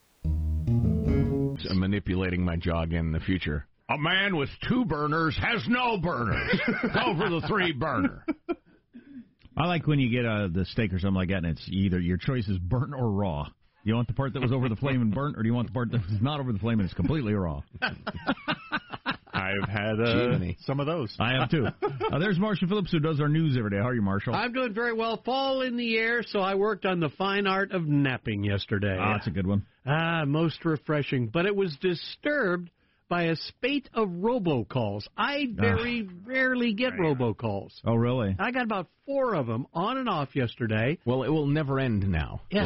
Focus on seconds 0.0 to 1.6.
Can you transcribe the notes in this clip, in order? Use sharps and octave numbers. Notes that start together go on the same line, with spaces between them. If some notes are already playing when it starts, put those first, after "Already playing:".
D#2
A#2
E2 A2 F3 A3
G1 D#2 A#2 C#3
C#3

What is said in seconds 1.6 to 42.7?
kids manipulating my jaw in the future. A man with two burners has no burners. Go for the three burner. I like when you get uh, the steak or something like that, and it's either your choice is burnt or raw. You want the part that was over the flame and burnt, or do you want the part that was not over the flame and it's completely raw? I've had uh, some of those. I have too. Uh, there's Marshall Phillips who does our news every day. How are you, Marshall? I'm doing very well. Fall in the air, so I worked on the fine art of napping yesterday. Ah, that's a good one. Ah, most refreshing. But it was disturbed by a spate of robocalls. I very rarely get robocalls. Oh, really? I got about four of them on and off yesterday. Well, it will never end now. Yeah.